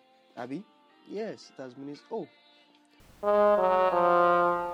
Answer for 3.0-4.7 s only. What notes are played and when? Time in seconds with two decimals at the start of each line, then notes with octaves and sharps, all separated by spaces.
3.23 G#3
3.57 F#3
3.92 F3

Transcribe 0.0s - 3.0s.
Abby? Yes, it has ministered. Oh,